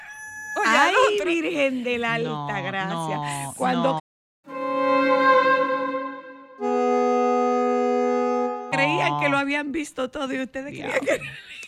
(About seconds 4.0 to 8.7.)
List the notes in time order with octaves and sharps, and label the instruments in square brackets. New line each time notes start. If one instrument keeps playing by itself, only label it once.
[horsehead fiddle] C#4 C5
[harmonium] B3 G#4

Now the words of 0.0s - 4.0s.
Oye, Ay, Virgen de la No, Alta Gracia. no, Cuando no.